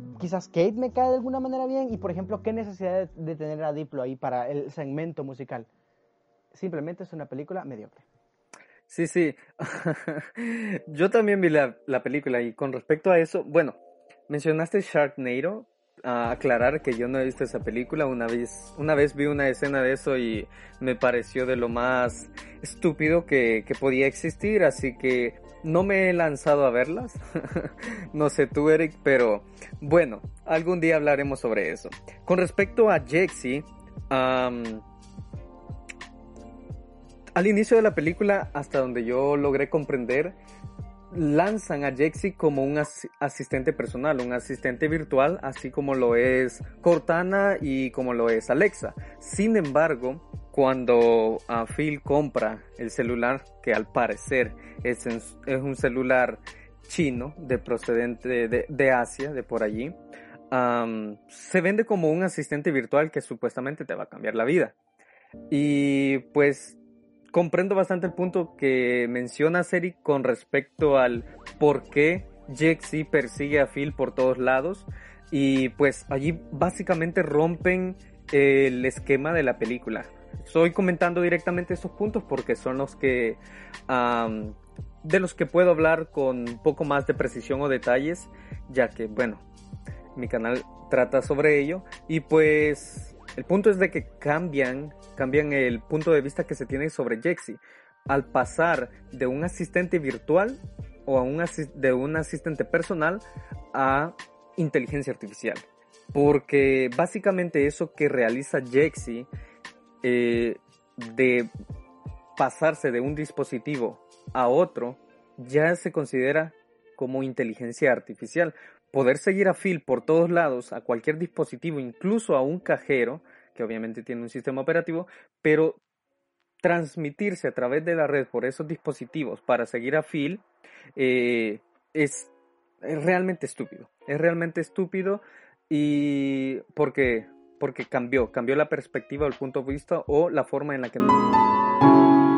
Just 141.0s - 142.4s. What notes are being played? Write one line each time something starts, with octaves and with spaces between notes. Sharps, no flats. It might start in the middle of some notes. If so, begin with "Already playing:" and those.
Already playing: B2 G#3 C#4 D#6
B5
A5
C#3 F#3 C#4 E4 G#5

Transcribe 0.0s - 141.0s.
quizás Kate me cae de alguna manera bien. Y por ejemplo, ¿qué necesidad de tener a Diplo ahí para el segmento musical? Simplemente es una película mediocre. Sí, sí. Yo también vi la, película y con respecto a eso, bueno, mencionaste Sharknado. A aclarar que yo no he visto esa película. Una vez, una vez vi una escena de eso y me pareció de lo más estúpido que, que podía existir. Así que no me he lanzado a verlas. no sé tú, Eric, pero bueno, algún día hablaremos sobre eso. Con respecto a Jexy, al inicio de la película, hasta donde yo logré comprender, lanzan a Jexy como un asistente personal, un asistente virtual, así como lo es Cortana y como lo es Alexa. Sin embargo, cuando a Phil compra el celular, que al parecer es, un celular chino de procedente de, Asia, de por allí, se vende como un asistente virtual que supuestamente te va a cambiar la vida. Y pues comprendo bastante el punto que menciona Seri con respecto al por qué Jexy persigue a Phil por todos lados y pues allí básicamente rompen el esquema de la película. Estoy comentando directamente esos puntos porque son los que de los que puedo hablar con un poco más de precisión o detalles, ya que bueno, mi canal trata sobre ello y pues el punto es de que cambian, cambian el punto de vista que se tiene sobre Jexy. Al pasar de un asistente virtual o a un de un asistente personal a inteligencia artificial. Porque básicamente eso que realiza Jexy eh, de pasarse de un dispositivo a otro ya se considera como inteligencia artificial poder seguir a Phil por todos lados, a cualquier dispositivo, incluso a un cajero, que obviamente tiene un sistema operativo, pero transmitirse a través de la red por esos dispositivos para seguir a Phil eh, es, realmente estúpido. Es realmente estúpido y porque, porque cambió, cambió la perspectiva, el punto de vista o la forma en la que